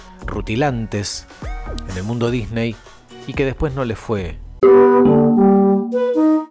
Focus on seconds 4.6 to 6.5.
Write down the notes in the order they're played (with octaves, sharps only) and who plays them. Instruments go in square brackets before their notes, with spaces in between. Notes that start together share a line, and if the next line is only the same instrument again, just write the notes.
[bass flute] B3 [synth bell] G4
[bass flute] D3 [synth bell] A#3
[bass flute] G3
B4
D#4